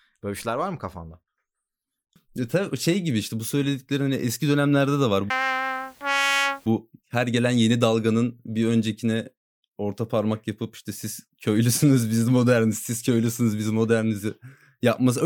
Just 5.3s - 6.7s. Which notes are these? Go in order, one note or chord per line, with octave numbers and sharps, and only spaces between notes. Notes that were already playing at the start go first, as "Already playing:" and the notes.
Already playing: C4
C#4